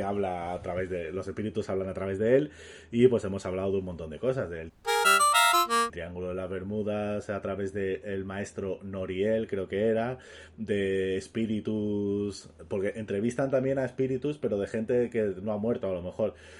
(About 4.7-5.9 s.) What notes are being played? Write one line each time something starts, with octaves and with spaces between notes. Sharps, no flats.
G#4 A#4
G3 E5 F6
D5
E5 F5 A#5
F4 E6
A#3